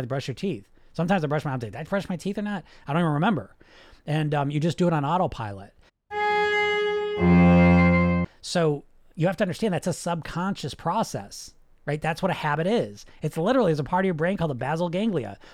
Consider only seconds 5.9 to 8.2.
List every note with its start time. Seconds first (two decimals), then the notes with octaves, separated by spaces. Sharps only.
6.14 G#4
7.19 F2 C5